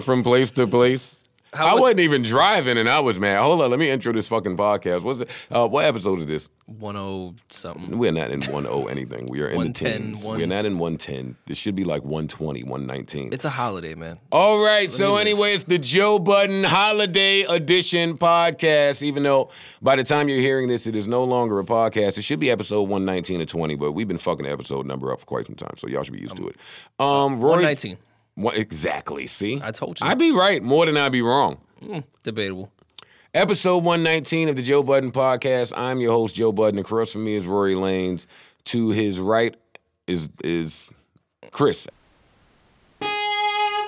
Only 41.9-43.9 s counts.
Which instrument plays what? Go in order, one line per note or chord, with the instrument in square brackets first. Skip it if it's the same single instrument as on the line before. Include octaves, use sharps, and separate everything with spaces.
[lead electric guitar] G#4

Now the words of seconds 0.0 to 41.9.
from place to place. How I was- wasn't even driving, and I was mad. Hold on, let me intro this fucking podcast. What's it? Uh, what episode is this? One oh something. We're not in one oh anything. We are in the 110, tens. one- We're not in one ten. This should be like 120, 119. It's a holiday, man. All right. So, live. anyway, it's the Joe Budden Holiday Edition podcast. Even though by the time you're hearing this, it is no longer a podcast. It should be episode 119 or 20, but we've been fucking the episode number up for quite some time, so y'all should be used to it. Um, Roy, One nineteen. What, exactly. See, I told you. I'd be right more than I'd be wrong. Mm, debatable. Episode 119 of the Joe Budden podcast. I'm your host, Joe Budden. Across from me is Rory Lanes. To his right is is Chris,